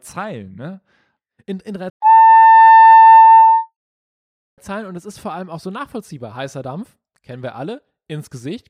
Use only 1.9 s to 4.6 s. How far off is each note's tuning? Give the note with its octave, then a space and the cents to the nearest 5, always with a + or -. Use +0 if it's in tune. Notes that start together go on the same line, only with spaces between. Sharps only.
A5 +30